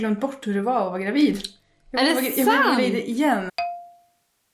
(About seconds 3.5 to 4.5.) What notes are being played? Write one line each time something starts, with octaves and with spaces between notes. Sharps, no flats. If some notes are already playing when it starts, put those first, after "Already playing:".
F5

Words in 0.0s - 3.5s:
glömt bort hur det var att vara gravid. Jag Är det var, jag blev gravid igen.